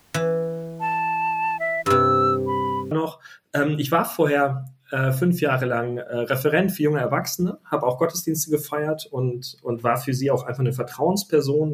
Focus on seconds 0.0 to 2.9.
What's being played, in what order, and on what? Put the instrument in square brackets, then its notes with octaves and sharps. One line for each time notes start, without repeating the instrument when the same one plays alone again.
[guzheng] E3
[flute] A5
E5
[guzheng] G2 C3 [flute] E6
[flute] B5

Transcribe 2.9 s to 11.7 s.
noch, ähm, ich war vorher äh, fünf Jahre lang äh, Referent für junge Erwachsene, habe auch Gottesdienste gefeiert und, und war für sie auch einfach eine Vertrauensperson